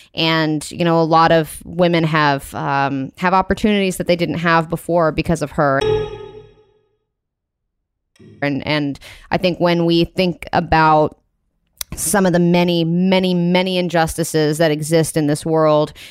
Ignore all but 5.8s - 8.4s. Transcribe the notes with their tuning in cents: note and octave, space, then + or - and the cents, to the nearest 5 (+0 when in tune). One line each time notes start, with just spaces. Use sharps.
G#4 +15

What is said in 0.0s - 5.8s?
And you know, a lot of women have um, have opportunities that they didn't have before because of her.